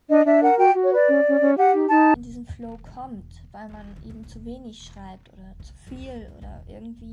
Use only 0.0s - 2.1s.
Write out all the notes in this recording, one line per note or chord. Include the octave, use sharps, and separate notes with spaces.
D4 D#5
D4 E5
A#4 F#5
F#4 G5
F#4
C#5
B4 D5
C#4
C#4
C#4
G4 F#5
D#4
D#4 A5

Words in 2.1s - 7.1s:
in diesen Flow kommt, weil man eben zu wenig schreibt oder zu viel oder irgendwie